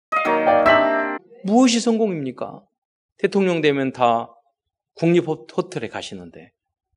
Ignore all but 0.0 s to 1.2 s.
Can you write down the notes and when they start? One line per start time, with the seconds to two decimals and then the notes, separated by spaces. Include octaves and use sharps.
0.12 D#5 F5
0.25 D#3 F#3 A#3
0.47 D5 F5 G5
0.66 C4 D4 G4 E5 B6 F#7